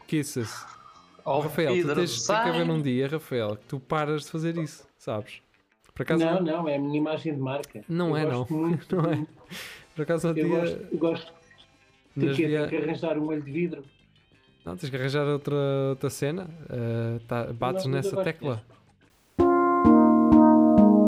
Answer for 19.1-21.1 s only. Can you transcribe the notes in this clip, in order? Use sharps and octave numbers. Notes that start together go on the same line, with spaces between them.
C#4 F4
A#3 D#4
A#3 D#4
G#3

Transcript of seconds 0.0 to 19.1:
Kisses. Ao Rafael, tu tens, tem que haver sai. um dia, Rafael, que tu paras de fazer isso, sabes? Por acaso, Não, não, é a minha imagem de marca. Não Eu é, não. Muito, Não é. por acaso, Eu dia, gosto, gosto de que que arranjar um olho de vidro. Não, tens que arranjar outra, outra cena, eh, tá- bates Não, nessa tecla.